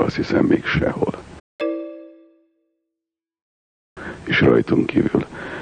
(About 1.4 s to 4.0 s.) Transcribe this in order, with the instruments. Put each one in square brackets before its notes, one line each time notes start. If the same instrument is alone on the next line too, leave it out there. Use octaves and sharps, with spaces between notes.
[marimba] E4 A#4 C5 D5